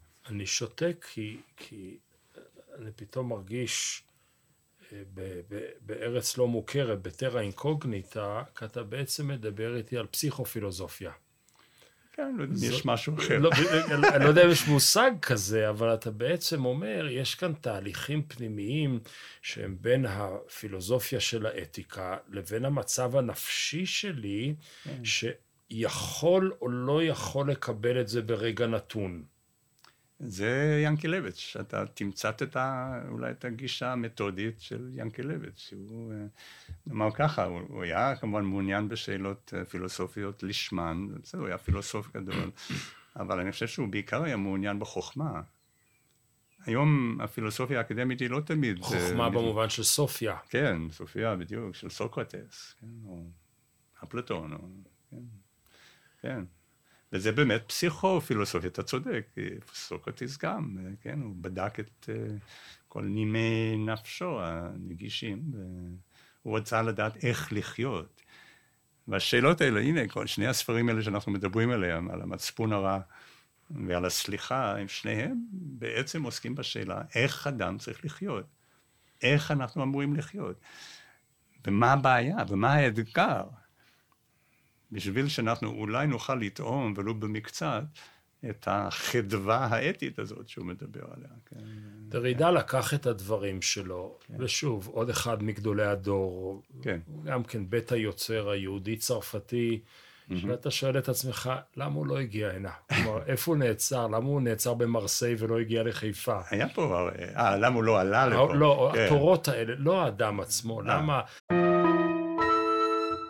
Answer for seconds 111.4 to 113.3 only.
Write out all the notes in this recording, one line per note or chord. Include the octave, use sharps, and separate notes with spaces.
F3 D#5
E4
A4 B5 E6 A#6